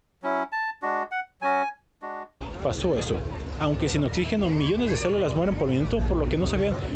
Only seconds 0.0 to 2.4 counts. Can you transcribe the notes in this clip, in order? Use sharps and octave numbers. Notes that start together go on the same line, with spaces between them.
F#3 C#4 E4
A5
G#3 D4 F#4
F#5
F#3 C#4 F#4 G#5
G#3 D4 F#4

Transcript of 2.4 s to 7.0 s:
pasó eso. Aunque sin oxígeno, millones de células mueren por minuto, por lo que no sabían